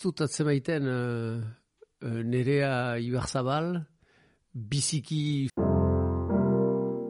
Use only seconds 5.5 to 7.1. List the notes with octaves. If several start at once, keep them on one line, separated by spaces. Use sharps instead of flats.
F2 C3 G3 C4 F4
C3 G3 A#3 F4